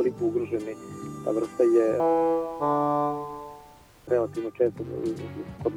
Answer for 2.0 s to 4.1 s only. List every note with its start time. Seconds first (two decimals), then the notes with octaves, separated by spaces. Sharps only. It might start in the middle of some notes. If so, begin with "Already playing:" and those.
Already playing: E3
2.61 D3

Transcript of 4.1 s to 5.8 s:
relativno često kod